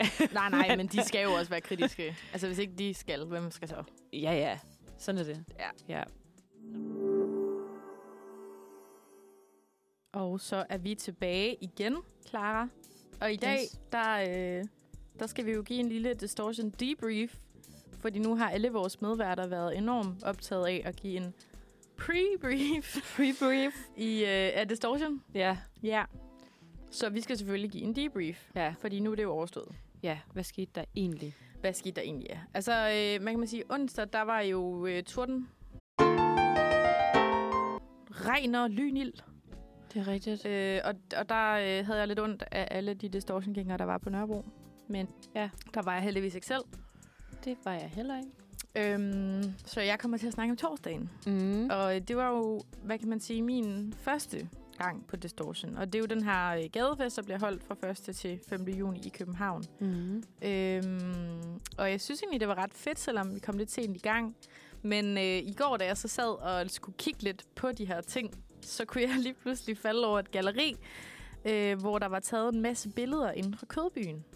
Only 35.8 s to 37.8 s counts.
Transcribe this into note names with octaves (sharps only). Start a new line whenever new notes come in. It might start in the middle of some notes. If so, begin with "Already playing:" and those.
D#3 A#3 F4 A4 C6
A5
G5
D#5
D#5
F5
G5
A3 C4 G4 A#4 A5
A#5
C6